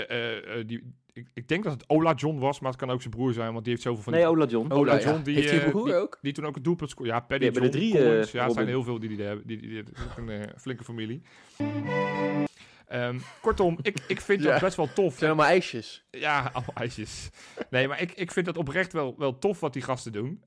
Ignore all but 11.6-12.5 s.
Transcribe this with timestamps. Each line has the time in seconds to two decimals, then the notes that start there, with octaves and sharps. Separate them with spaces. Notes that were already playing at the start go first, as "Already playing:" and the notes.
Already playing: A2 D4
11.86 D3 G3 D4 B4